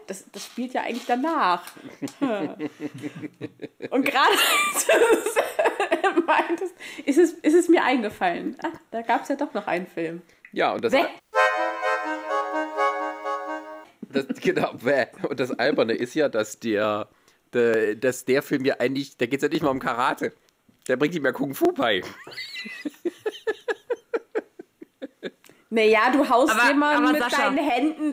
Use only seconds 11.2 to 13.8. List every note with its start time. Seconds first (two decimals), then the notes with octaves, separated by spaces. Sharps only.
11.34 A4 C5 D#5 F#5
11.58 E4
11.82 A4 C5 D#5 F#5
12.05 D#4
12.29 G#4 C#5 F#5
12.53 D#4
12.76 G#4 C#5 F#5
13.00 D#4
13.24 G#4 C#5 F#5
13.48 D#4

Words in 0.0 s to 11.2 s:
Das, das spielt ja eigentlich danach. Und gerade als du es meintest, ist es, ist es mir eingefallen. Ach, da gab es ja doch noch einen Film. Ja, und das,